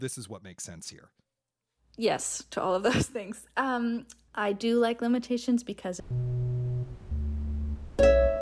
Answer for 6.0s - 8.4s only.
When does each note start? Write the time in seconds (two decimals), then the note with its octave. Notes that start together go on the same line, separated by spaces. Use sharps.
6.10 B2
7.11 D2
7.99 B1 C#5 E5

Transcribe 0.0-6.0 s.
this is what makes sense here." Yes, to all of those things. Um I do like limitations because